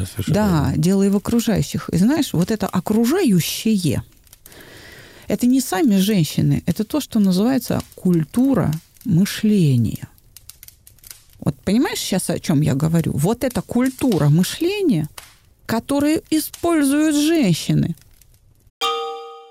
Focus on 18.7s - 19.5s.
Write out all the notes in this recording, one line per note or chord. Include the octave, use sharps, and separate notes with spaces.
A#4 G5 D6 D#6 F7 G7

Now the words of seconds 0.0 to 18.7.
да, да дело и в окружающих. И знаешь, вот это окружающее, это не сами женщины, это то, что называется культура мышления. Вот понимаешь сейчас, о чем я говорю? Вот эта культура мышления, которую используют женщины.